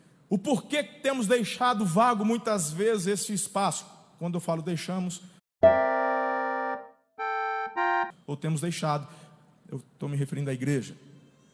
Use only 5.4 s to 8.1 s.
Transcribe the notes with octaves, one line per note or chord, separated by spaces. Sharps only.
C4 A#4 D5 E5
A4 G5
F4 G5 A#5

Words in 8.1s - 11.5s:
ou temos deixado. Eu estou me referindo à igreja.